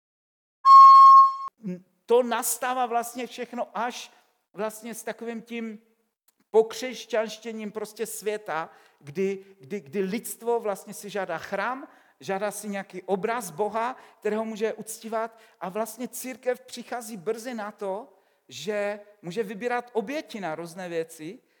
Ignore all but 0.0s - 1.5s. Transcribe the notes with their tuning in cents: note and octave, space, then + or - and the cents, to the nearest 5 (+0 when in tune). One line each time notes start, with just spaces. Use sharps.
C#6 -40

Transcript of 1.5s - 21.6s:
to nastává vlastně všechno až vlastně s takovým tím pokřesťanštěním prostě světa, kdy, kdy, kdy lidstvo vlastně si žádá chrám, žádá si nějaký obraz Boha, kterého může uctívat a vlastně církev přichází brzy na to, že může vybírat oběti na různé věci